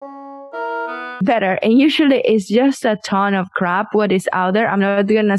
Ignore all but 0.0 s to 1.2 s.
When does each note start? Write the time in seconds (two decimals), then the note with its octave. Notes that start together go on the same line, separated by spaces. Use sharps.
0.02 C#4
0.53 E4 A#4
0.87 B3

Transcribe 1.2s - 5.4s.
better. And usually it's just a ton of crap what is out there. I'm not to